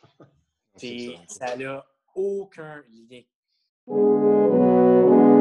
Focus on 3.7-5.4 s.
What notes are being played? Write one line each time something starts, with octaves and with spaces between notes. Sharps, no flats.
D3 G#3 B3 G#4
G#4
B2 F#3 B3 B4
D3 G#3 B3